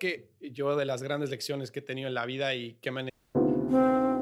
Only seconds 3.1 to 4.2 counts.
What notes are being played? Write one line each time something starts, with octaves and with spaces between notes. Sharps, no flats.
D2 C3 D#3 B3 F4
C4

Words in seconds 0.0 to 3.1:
que yo de las grandes lecciones que he tenido en la vida y que me han